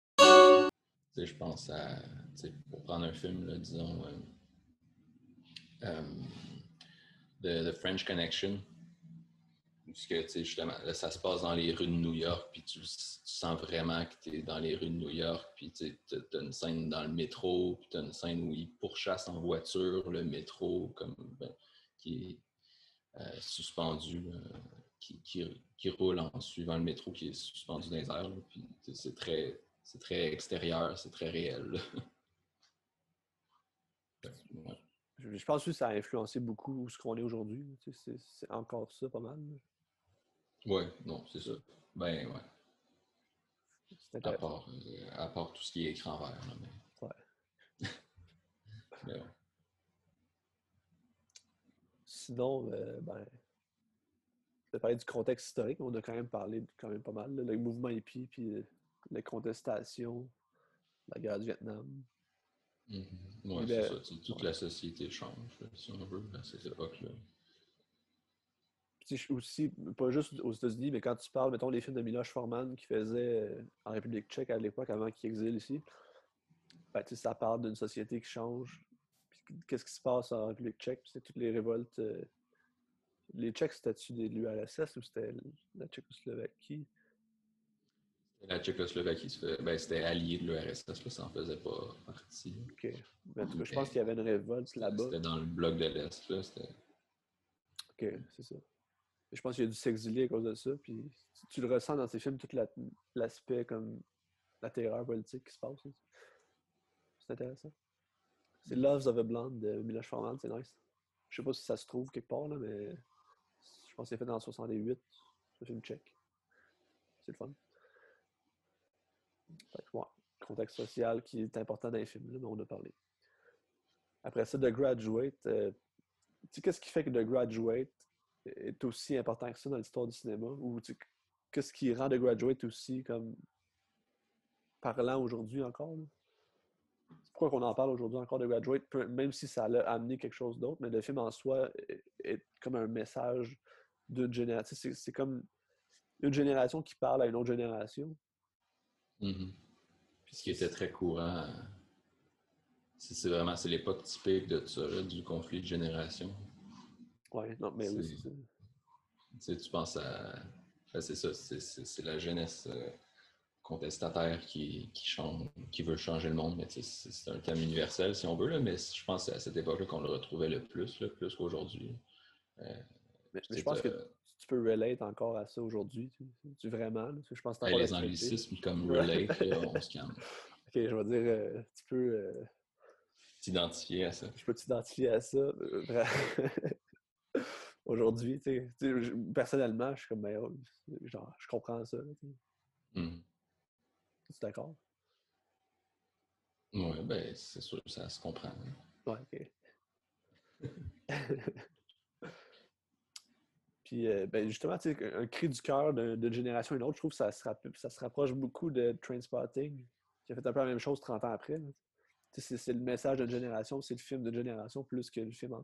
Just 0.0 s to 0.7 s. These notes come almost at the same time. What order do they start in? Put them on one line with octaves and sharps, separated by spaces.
C#5 D4 F#4